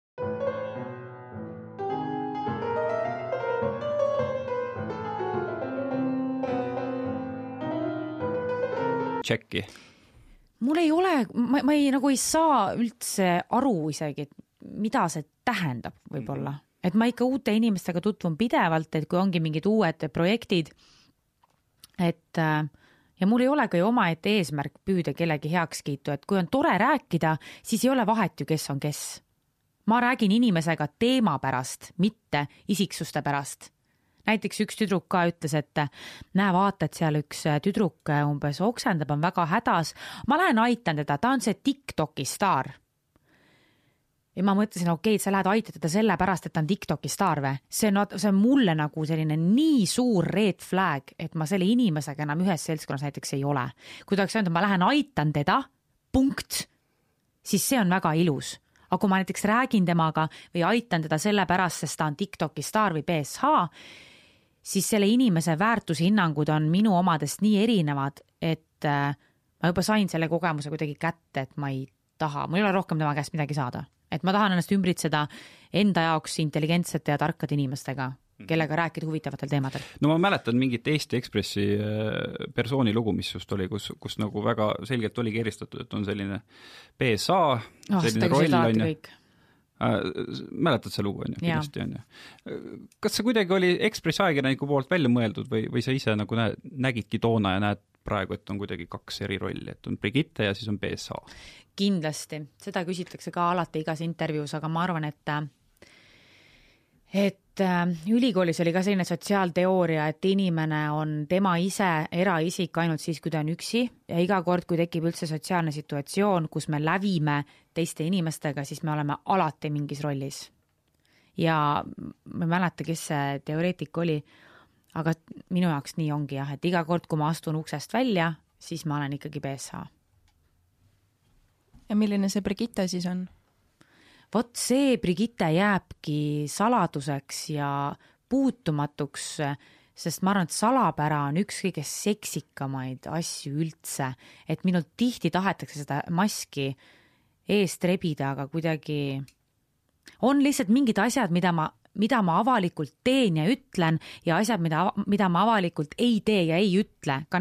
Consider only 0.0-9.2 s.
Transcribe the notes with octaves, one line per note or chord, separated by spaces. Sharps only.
A2 E3 B4
C#5
C5
B2
A2 E3
G4
C3 D#3 G#4
G#4
A#2 A4
A#4
D#5
E5
B2 F5
E5
C5
A#4
B4
A#2 C#5
D5
C#5
C#5
A#2 C5
B4
A2 E3
A4
G#4
F#4
A#2 F4
E4
C4
C#4
C3 E3 C4
C4
B2 B3
C4
A2 E3
B2 D#4
E4
F4
A2 E3 B4
B4
B4
C5
A4
C3 E3 A#4
A4
A#4